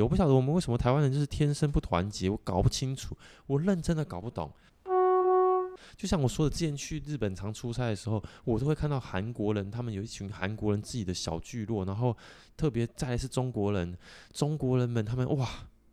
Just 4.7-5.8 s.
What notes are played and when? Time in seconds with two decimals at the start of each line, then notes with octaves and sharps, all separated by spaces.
4.88 F#4
5.23 F#4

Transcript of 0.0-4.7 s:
我不晓得我们为什么台湾人就是天生不团结，我搞不清楚，我认真的搞不懂。